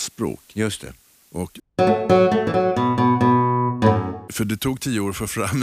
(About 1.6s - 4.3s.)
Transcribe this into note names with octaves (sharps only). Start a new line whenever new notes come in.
F#3
A3
F#3
A3
E3
F#3
B2
B2
B2
A2
F#2